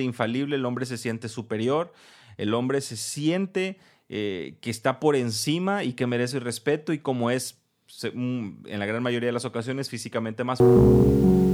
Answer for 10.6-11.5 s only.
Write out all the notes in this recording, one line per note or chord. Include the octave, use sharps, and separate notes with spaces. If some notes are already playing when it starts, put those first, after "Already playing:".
Already playing: B2 F#4 A#4
C#2
C#2
F#3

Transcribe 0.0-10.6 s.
infalible, el hombre se siente superior, el hombre se siente eh, que está por encima y que merece respeto y como es mm, en la gran mayoría de las ocasiones físicamente más